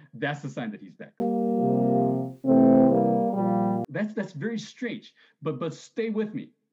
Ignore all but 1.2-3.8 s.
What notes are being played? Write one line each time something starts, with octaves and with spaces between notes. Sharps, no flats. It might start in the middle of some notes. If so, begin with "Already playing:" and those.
Already playing: G3 A#3
F3
C3
C3 E3 A3 C4
G3 A#3
A#2 F3 G3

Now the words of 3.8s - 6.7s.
That's that's very strange. But but stay with me,